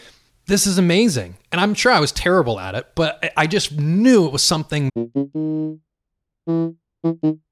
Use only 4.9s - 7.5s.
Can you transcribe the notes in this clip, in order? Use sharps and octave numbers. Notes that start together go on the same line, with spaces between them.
A#2
C#3
D#3
E3
E3
D#3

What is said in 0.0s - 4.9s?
this is amazing. And I'm sure I was terrible at it, but I- just knew it was something